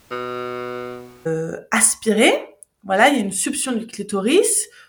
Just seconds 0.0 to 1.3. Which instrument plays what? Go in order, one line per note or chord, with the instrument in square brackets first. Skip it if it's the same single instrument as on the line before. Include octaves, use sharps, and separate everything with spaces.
[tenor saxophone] B2